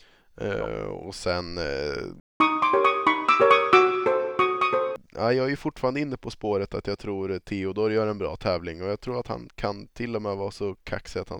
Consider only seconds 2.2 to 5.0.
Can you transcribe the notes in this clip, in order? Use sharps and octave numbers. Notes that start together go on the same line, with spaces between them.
D#4 C#6 D#6
C6 D6
G4 A#4 C#5
C#6 D#6
D#4 B5 C#6
D6 E6
G4 A#4 C#5
C#6 D#6
F#4 D6 E6
A4 C5
F#4 C#6 D#6
C#6 D#6
A4 C5